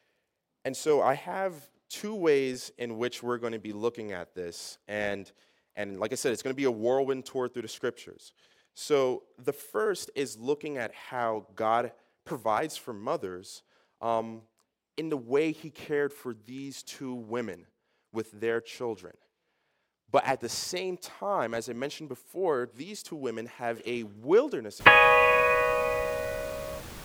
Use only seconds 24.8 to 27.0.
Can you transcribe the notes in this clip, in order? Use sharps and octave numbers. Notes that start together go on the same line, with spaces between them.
B4 C#5 D#5 G#5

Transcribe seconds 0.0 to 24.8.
And so I have two ways in which we're going to be looking at this. And, and like I said, it's going to be a whirlwind tour through the scriptures. So the first is looking at how God provides for mothers um, in the way he cared for these two women with their children. But at the same time, as I mentioned before, these two women have a wilderness